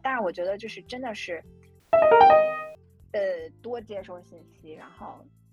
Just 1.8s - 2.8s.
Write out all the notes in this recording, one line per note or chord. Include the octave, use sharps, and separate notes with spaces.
E5
D#5
A#4
G5
D#5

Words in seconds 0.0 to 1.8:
但是我觉得就是真的是，